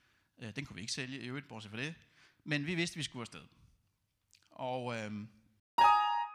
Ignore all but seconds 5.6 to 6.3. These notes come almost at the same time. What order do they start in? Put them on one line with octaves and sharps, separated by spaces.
A#5 G#5 D#6